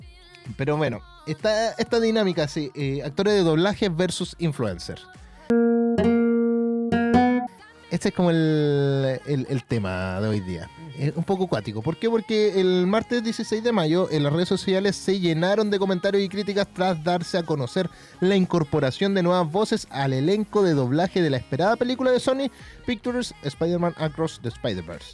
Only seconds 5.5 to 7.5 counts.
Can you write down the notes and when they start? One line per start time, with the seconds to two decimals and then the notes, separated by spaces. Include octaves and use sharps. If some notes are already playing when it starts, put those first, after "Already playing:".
Already playing: A#3
5.98 G#3
6.04 A#3
6.92 A#3
7.14 B3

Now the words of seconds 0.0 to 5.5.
pero bueno, esta, esta dinámica, sí, eh, actores de doblaje versus influencers.